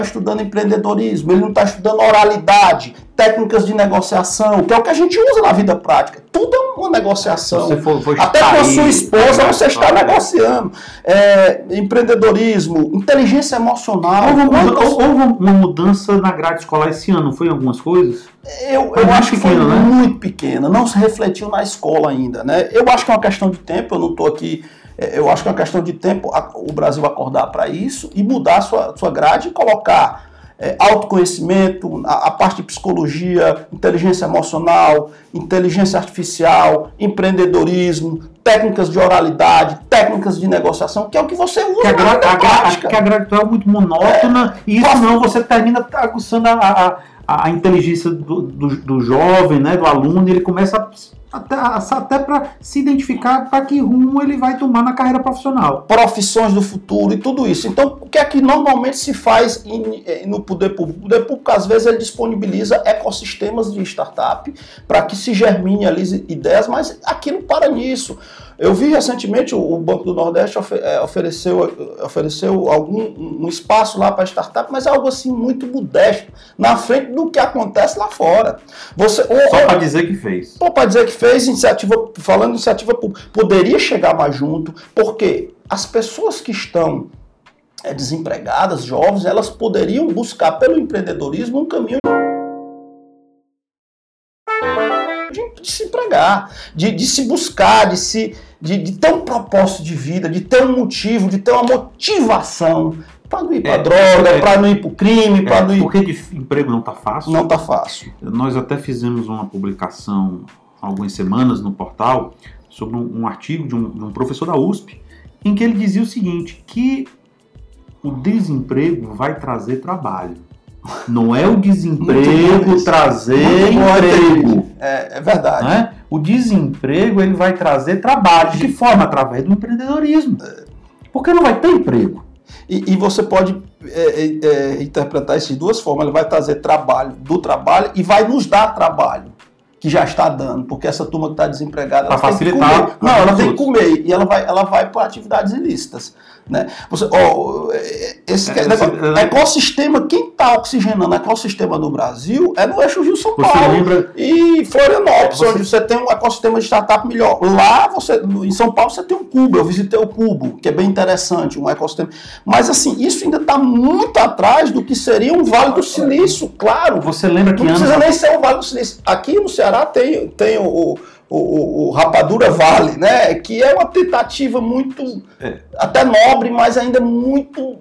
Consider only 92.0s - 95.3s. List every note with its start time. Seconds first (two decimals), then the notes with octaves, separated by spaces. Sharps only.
92.04 C#4 F4 A#4
94.48 A4
94.61 E2 C4
94.77 A3 D4
94.90 C4 D4 E4 G4 E5
95.06 E4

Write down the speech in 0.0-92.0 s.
estudando empreendedorismo, ele não está estudando oralidade, técnicas de negociação, que é o que a gente usa na vida prática. Tudo é uma negociação. For, for Até com a sua esposa você está negociando. É, empreendedorismo, inteligência emocional. Houve uma, houve uma, mudança na grade escolar esse ano, foi em algumas coisas? Eu, eu acho que foi né? muito pequena, não se refletiu na escola ainda. Né? Eu acho que é uma questão de tempo, eu não estou aqui eu acho que é uma questão de tempo o Brasil acordar para isso e mudar sua, sua grade e colocar é, autoconhecimento, a, a, parte de psicologia, inteligência emocional, inteligência artificial, empreendedorismo, técnicas de oralidade, técnicas de negociação, que é o que você usa que a, na a, prática. Que a grade é muito monótona é, e isso não, você termina aguçando a, a, a inteligência do, do, do jovem, né, do aluno, e ele começa a até, até para se identificar para que rumo ele vai tomar na carreira profissional. Profissões do futuro e tudo isso. Então, o que é que normalmente se faz em, no poder público? O poder público, às vezes, ele disponibiliza ecossistemas de startup para que se germine ali ideias, mas aquilo para nisso. Eu vi recentemente o Banco do Nordeste é, ofereceu, ofereceu algum um espaço lá para startup, mas é algo assim muito modesto, na frente do que acontece lá fora. Você, Só para dizer que fez. Só para dizer que fez iniciativa, falando de iniciativa pública, poderia chegar mais junto, porque as pessoas que estão é, desempregadas, jovens, elas poderiam buscar pelo empreendedorismo um caminho